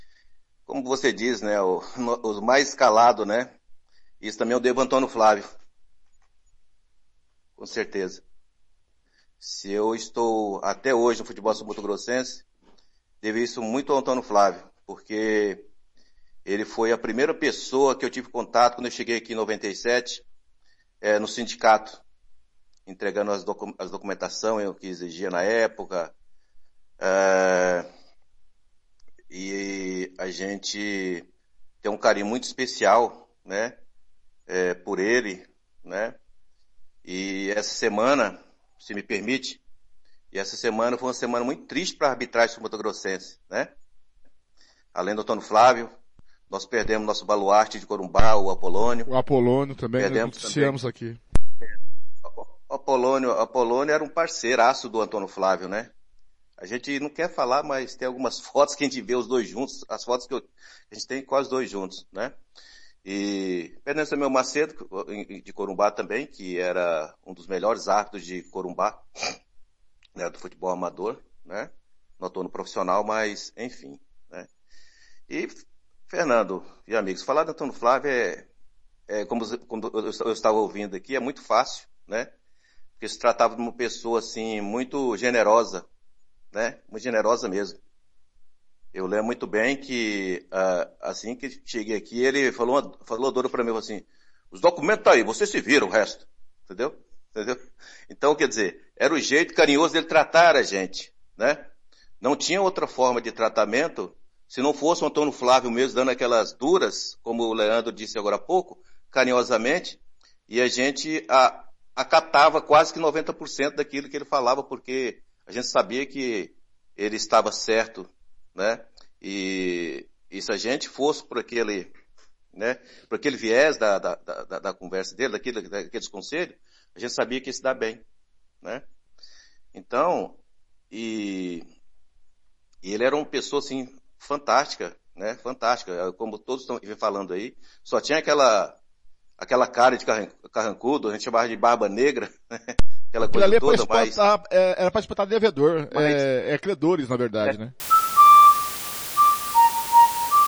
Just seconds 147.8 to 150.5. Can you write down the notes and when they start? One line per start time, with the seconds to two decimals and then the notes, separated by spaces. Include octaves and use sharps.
147.91 E6
148.17 D6
149.18 D6
149.55 A#5
149.93 A#5
150.32 D6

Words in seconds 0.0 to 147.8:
Como você diz, né, o, o mais escalado, né, isso também eu devo Antônio Flávio. Com certeza. Se eu estou até hoje no futebol sul-grossense, devo isso muito ao Antônio Flávio, porque ele foi a primeira pessoa que eu tive contato quando eu cheguei aqui em 97, é, no sindicato, entregando as, docu as documentação que exigia na época. É, e a gente tem um carinho muito especial, né? É, por ele, né? E essa semana, se me permite, e essa semana foi uma semana muito triste para a arbitragem Grossense, né? Além do Antônio Flávio, nós perdemos nosso baluarte de Corumbá, o Apolônio. O Apolônio também, né? perdemos noticiamos aqui. O Apolônio, o Apolônio era um parceiraço do Antônio Flávio, né? A gente não quer falar, mas tem algumas fotos que a gente vê os dois juntos, as fotos que eu, a gente tem quase dois juntos, né? E Fernando Samuel Macedo, de Corumbá também, que era um dos melhores árbitros de Corumbá, né, do futebol amador, né? Notou no profissional, mas enfim, né? E Fernando e amigos, falar do Antônio Flávio é, é como, como eu estava ouvindo aqui, é muito fácil, né? Porque se tratava de uma pessoa assim, muito generosa, né? Muito generosa mesmo. Eu lembro muito bem que, uh, assim que cheguei aqui, ele falou, falou duro para mim, assim, os documentos tá aí, você se vira o resto. Entendeu? Entendeu? Então, quer dizer, era o jeito carinhoso dele tratar a gente, né? Não tinha outra forma de tratamento se não fosse o Antônio Flávio mesmo dando aquelas duras, como o Leandro disse agora há pouco, carinhosamente, e a gente a, acatava quase que 90% daquilo que ele falava, porque a gente sabia que ele estava certo né? E, e se a gente fosse por aquele, né, por aquele viés da, da, da, da conversa dele, daquele, daqueles conselhos, a gente sabia que ia se dar bem, né? Então, e, e ele era uma pessoa assim, fantástica, né? Fantástica, como todos estão falando aí. Só tinha aquela, aquela cara de carrancudo, a gente chamava de barba negra, né? Aquela coisa ali é toda, mas... É, era para espantar devedor, mas... é, é, credores na verdade, é, né?